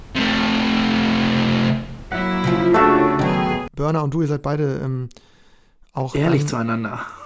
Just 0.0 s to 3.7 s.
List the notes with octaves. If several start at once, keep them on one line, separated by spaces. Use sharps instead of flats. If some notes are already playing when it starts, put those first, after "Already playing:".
C3 A3
F#3 A#3 E4 F#5
C#3 F3 F4
C#3 A3 D4 F4 F#4 A4 E5
D#3 F#3 B3 G#4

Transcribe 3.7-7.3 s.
Burner und du, ihr seid beide ähm, auch Ehrlich an- zueinander.